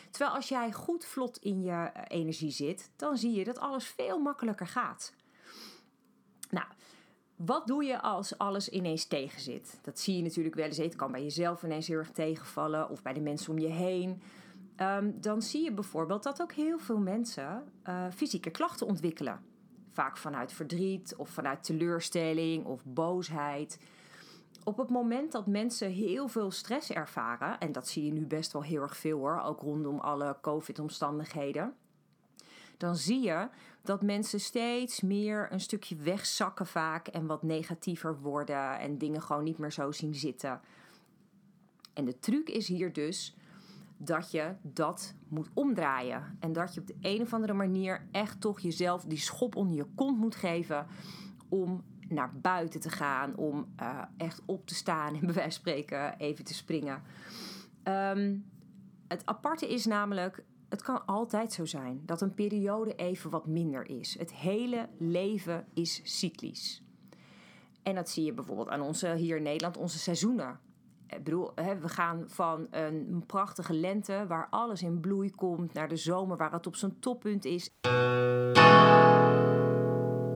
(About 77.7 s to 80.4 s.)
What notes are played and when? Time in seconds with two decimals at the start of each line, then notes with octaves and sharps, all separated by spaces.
77.84 B2
78.55 B2 E3 G#3 C#4 F#4 A4